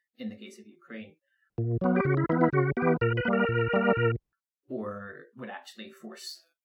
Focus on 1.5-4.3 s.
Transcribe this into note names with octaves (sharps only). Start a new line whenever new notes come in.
A#2
F#3 B3
G4
C#3 F#4
E4
E3 B3 E4
E4
C#3 F#4
B3 G4
E3
A#2 A#4
B4
G3 A#3
A#4
A#2
G3 A#3
A#2